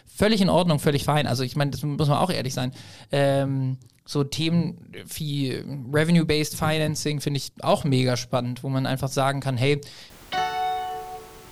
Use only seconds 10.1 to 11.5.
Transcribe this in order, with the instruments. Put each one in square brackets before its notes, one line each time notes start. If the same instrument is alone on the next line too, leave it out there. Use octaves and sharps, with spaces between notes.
[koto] F#4 A4 [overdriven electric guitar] F#5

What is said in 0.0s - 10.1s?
Völlig in Ordnung, völlig fein. Also ich meine, das muss man auch ehrlich sein. Ähm, so Themen wie Revenue-Based Financing finde ich auch mega spannend, wo man einfach sagen kann, hey,